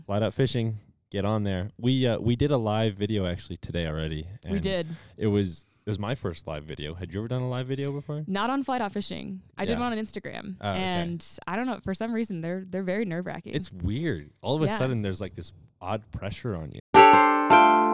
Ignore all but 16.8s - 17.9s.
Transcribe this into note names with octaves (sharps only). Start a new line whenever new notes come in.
D4 G4 A4 C#5
C5
A3 F4 G5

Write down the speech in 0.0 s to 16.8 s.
Fly Dot fishing. Get on there. We uh, we did a live video actually today already. we did It was it was my first live video. Had you ever done a live video before? not on Fly Dot Fishing. I did Yeah. one on Instagram, Oh, okay. and I don't know for some reason they're they're very nerve wracking. It's weird. All of a Yeah. sudden, there's like this odd pressure on you.